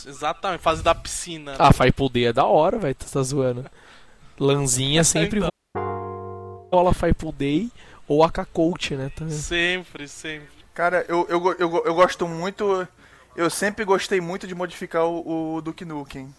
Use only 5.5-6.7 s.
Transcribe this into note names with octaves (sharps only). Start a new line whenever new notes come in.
G2 F#4 G#4 A#4 F5 C6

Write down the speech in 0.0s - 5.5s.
Exatamente, fase da piscina. Ah, Firepool Day é da hora, velho. Tu tá zoando. Lanzinha sempre Então.